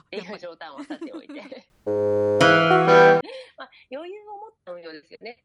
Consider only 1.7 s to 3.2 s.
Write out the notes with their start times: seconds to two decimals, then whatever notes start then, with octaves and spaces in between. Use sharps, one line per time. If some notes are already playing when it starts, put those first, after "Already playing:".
1.87 G#2
2.41 E3 F5
2.71 F#4
2.87 G3 B3 B4 G5